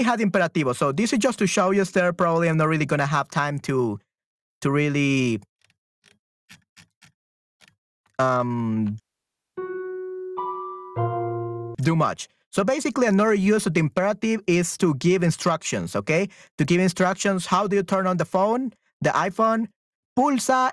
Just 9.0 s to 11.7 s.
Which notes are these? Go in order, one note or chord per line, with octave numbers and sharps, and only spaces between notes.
F#4
B5 D6
A#2 F5 C6